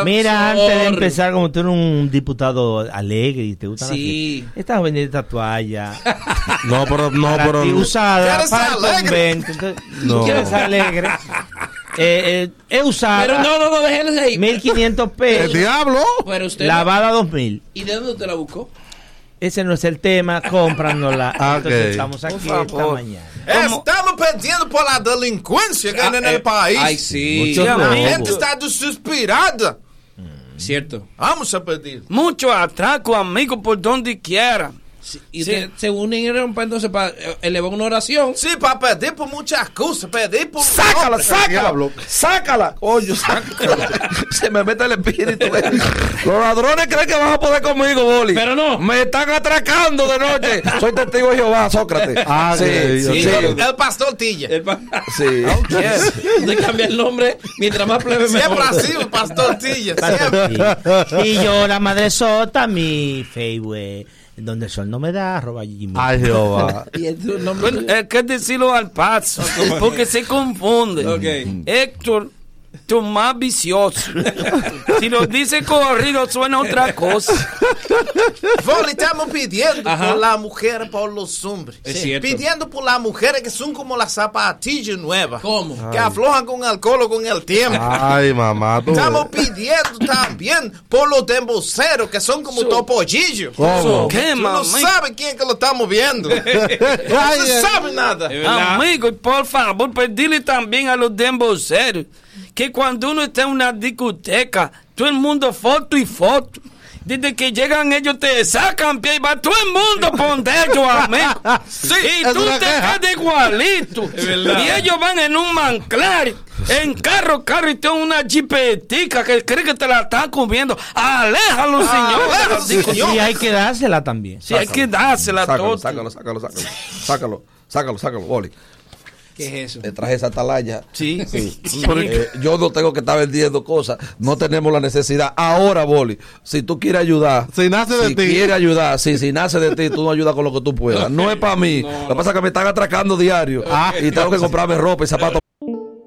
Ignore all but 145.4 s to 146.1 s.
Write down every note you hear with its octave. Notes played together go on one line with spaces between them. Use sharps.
D4
A#3
A4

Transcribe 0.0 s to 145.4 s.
Mira, Sor. antes de empezar, como tú eres un diputado alegre y te gusta Sí. Estás vendiendo esta toalla. No, pero no, para pero ti usada ¿Quieres para el alegre? convento. Entonces, No. ¿Quieres alegre? Eh, eh, es usada. Pero no, no, no, déjense ahí. 1500 pesos. El diablo. Pero usted. Lavada 2000. ¿Y de dónde usted la buscó? Ese no es el tema, cómpranosla. Ah, Entonces ok. estamos aquí esta mañana. Estamos perdiendo por la delincuencia que hay en Ah, el eh, país. ay, sí. Mucho La robo. gente está desesperada. Cierto. Vamos a pedir. Mucho atraco, amigo, por donde quiera. Y Sí. se, se unieron para entonces para eh, elevar una oración. Sí, para pedir por muchas cosas, pedir por Sácala, nombres. sácala. Sácala. Oye, sácala. Se me mete el espíritu. eh. Los ladrones creen que van a poder conmigo, Boli. Pero no. Me están atracando de noche. Soy testigo de Jehová, Sócrates. Ah, sí, sí. El pastor Tilla. El pa- sí. Usted cambia el nombre mientras más plebe Siempre mejor. así, el pastor Tilla. Siempre. Y yo, la madre sota, mi Facebook, donde el sol no me da, arroba Gmail. Ay, Jehová. Bueno, hay que decirlo al paso, porque se confunde. Ok. Héctor, más vicioso. Si lo dice corrido, suena otra cosa. Vole, estamos pidiendo Ajá. por la mujer, por los hombres. Es cierto. Pidiendo por las mujeres que son como las zapatillas nuevas. ¿Cómo? Que aflojan con alcohol o con el tiempo. Ay, mamá. Tú. Estamos pidiendo también por los demboceros que son como topollillos. ¿Cómo? ¿Qué, Tú no sabes quién que lo estamos viendo. no se sabe nada. Amigo, por favor, pedirle también a los demboceros que cuando uno está en una discoteca, todo el mundo foto y foto. Desde que llegan ellos te sacan pie y va todo el mundo por ellos, amigo. y tú te quedas igualito. Y ellos van en un manclar, en carro, carro, y tienen una jipetica que cree que te la están comiendo. Aléjalo, señor. la discoteca. Y hay que dársela también. Sí, hay que dársela Sácalo, todo. sácalo, sácalo, sácalo. Sácalo, sácalo, sácalo, Boli. ¿Qué es eso? Le traje esa atalaya. Sí. Eh, yo no tengo que estar vendiendo cosas. No tenemos la necesidad. Ahora, Boli, si tú quieres ayudar. Si nace de si ti. quieres ayudar, si, si nace de ti, tú no ayudas con lo que tú puedas. No es para mí. Lo que pasa es que me están atracando diario. y tengo que comprarme ropa y zapatos.